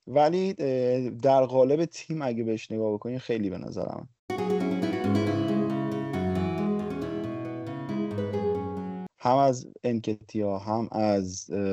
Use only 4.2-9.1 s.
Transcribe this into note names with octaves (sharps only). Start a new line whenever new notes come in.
F#4
F#3 G#4
F#4
C#4 E4
C#4
B3 E4
F#4
G#2 C#4
E4
C#3 E4
G#3
C#3
C#3
F#2 F#4
E3
G#3
E2
C#4
B2 E4
B2
B3
C#3
G#3 E4
G#2
B4
F#2 G#4
C#4
F#3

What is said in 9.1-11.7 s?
هم از انکتیا هم از